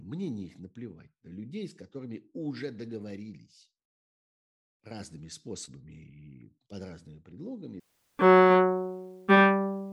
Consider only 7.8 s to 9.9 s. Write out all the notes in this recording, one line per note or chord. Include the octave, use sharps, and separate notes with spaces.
F#3
G3